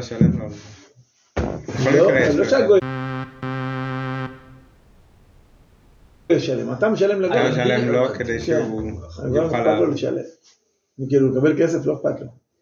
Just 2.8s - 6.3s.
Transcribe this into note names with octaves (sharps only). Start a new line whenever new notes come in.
C3
C3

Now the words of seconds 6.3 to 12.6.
ישלם, אתה משלם לגוי. אתה משלם לו כדי כן. שהוא הגוי יוכל אכפת לו. לשלם. כאילו, לקבל כסף לא אכפת לו.